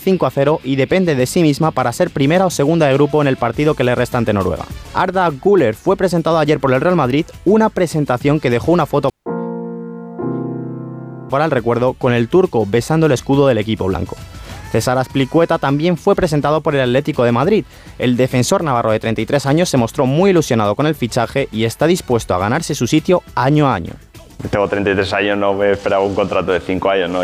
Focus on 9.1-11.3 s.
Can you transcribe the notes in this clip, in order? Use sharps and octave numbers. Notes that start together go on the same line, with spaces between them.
F3 A#3 F4 A#4
C3 E3 A#3 F4